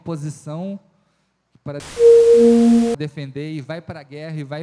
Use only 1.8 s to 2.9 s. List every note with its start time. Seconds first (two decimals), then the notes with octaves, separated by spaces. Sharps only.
1.99 A#4
2.36 A#3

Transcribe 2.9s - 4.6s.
defender e vai para a guerra e vai